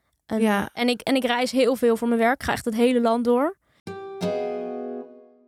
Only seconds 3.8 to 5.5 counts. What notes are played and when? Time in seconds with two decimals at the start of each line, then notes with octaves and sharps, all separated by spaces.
3.87 G4
4.21 B3 F#4 G#4 D#5 F5 G5